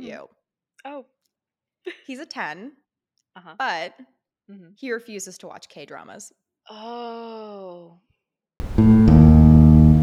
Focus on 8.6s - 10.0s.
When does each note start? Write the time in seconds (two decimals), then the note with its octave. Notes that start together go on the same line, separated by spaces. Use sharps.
8.78 A2
9.08 D#2